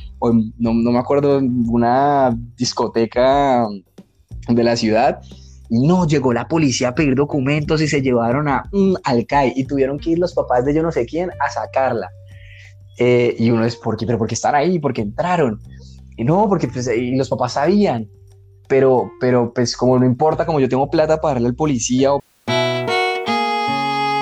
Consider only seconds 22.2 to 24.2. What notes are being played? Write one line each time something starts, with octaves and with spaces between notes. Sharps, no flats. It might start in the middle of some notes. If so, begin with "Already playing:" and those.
B2 E4
F#4 A#4
A#3 G#4
C#3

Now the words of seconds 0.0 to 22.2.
o no, no me acuerdo, en una discoteca de la ciudad. Y no, llegó la policía a pedir documentos y se llevaron a un alcai y tuvieron que ir los papás de yo no sé quién a sacarla. Eh, y uno es, ¿por qué? ¿Pero por qué están ahí? ¿Por qué entraron? Y no, porque pues, y los papás sabían. Pero, pero pues como no importa, como yo tengo plata para darle al policía o